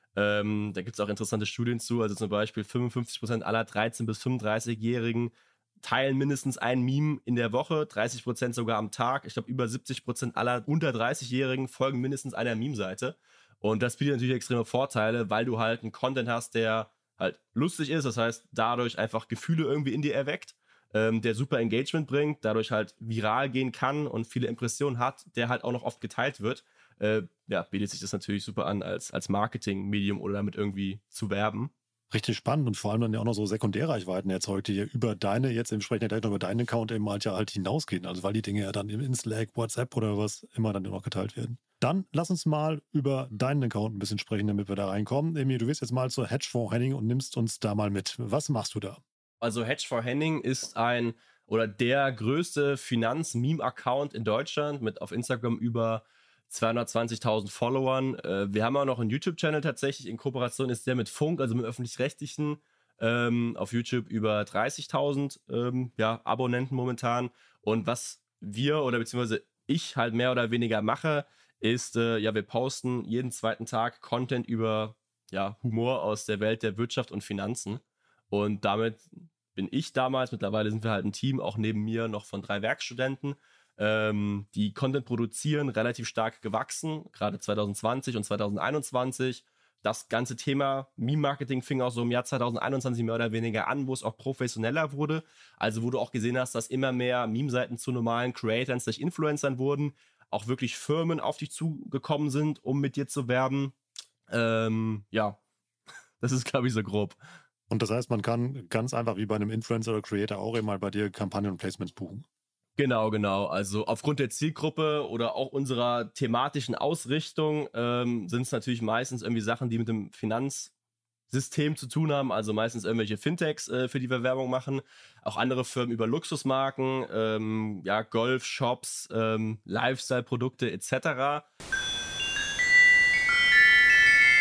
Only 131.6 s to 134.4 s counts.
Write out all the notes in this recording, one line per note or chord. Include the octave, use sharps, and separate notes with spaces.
G6
F7
G#6
B6
C#7
F6
A6
E7
C#7
C7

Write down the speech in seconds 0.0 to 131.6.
Ähm, da gibt es auch interessante Studien zu. Also zum Beispiel 55% aller 13- bis 35-Jährigen teilen mindestens ein Meme in der Woche, 30% sogar am Tag. Ich glaube, über 70% aller unter 30-Jährigen folgen mindestens einer Meme-Seite. Und das bietet natürlich extreme Vorteile, weil du halt einen Content hast, der halt lustig ist. Das heißt, dadurch einfach Gefühle irgendwie in dir erweckt ähm, der super Engagement bringt, dadurch halt viral gehen kann und viele Impressionen hat, der halt auch noch oft geteilt wird, äh, ja, bietet sich das natürlich super an, als, als Marketing-Medium oder damit irgendwie zu werben. Richtig spannend und vor allem dann ja auch noch so Sekundärreichweiten erzeugt, die ja über deine, jetzt im Sprechen ja gleich noch über deinen Account eben halt ja halt hinausgehen. Also weil die Dinge ja dann in Slack, WhatsApp oder was immer dann noch geteilt werden. Dann lass uns mal über deinen Account ein bisschen sprechen, damit wir da reinkommen. Emil, du wirst jetzt mal zur Hedgefonds Henning und nimmst uns da mal mit. Was machst du da? Also Hedge for Henning ist ein oder der größte Finanz-Meme-Account in Deutschland mit auf Instagram über 220.000 Followern. Äh, wir haben auch noch einen YouTube-Channel tatsächlich. In Kooperation ist der mit Funk, also mit öffentlich-rechtlichen ähm, auf YouTube über 30.000 ähm, ja, Abonnenten momentan. Und was wir oder beziehungsweise ich halt mehr oder weniger mache, ist, äh, ja, wir posten jeden zweiten Tag Content über ja, Humor aus der Welt der Wirtschaft und Finanzen. Und damit bin ich damals, mittlerweile sind wir halt ein Team, auch neben mir noch von drei Werkstudenten, ähm, die Content produzieren, relativ stark gewachsen, gerade 2020 und 2021 das ganze Thema Meme-Marketing fing auch so im Jahr 2021 mehr oder weniger an, wo es auch professioneller wurde. Also wo du auch gesehen hast, dass immer mehr Meme-Seiten zu normalen Creatern, sich Influencern wurden, auch wirklich Firmen auf dich zugekommen sind, um mit dir zu werben. Ähm, ja, das ist, glaube ich, so grob. Und das heißt, man kann ganz einfach wie bei einem Influencer oder Creator auch immer bei dir Kampagnen und Placements buchen. Genau, genau. Also aufgrund der Zielgruppe oder auch unserer thematischen Ausrichtung ähm, sind es natürlich meistens irgendwie Sachen, die mit dem Finanzsystem zu tun haben. Also meistens irgendwelche Fintechs, äh, für die wir Werbung machen. Auch andere Firmen über Luxusmarken, ähm, ja, Golf-Shops, ähm, Lifestyle-Produkte etc.